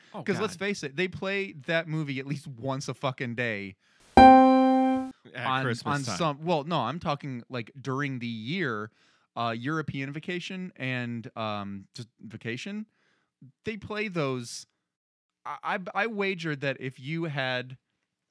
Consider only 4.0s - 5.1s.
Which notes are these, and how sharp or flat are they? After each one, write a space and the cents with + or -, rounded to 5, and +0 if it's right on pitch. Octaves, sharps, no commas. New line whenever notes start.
C4 +0 G5 -5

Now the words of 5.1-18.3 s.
At on Christmas on time. some. Well, no, I'm talking like during the year, uh, European vacation and um, just vacation. They play those. I I, I wager that if you had,